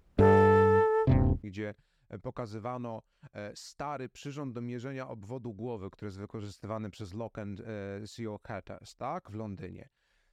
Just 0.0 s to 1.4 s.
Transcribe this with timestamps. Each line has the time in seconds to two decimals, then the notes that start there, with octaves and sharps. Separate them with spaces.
0.19 G2 A4
1.07 D#1 G2 C3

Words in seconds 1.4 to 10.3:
gdzie e, pokazywano e, stary przyrząd do mierzenia obwodu głowy, który jest wykorzystywany przez Lock and e, Seal Hatters, tak, w Londynie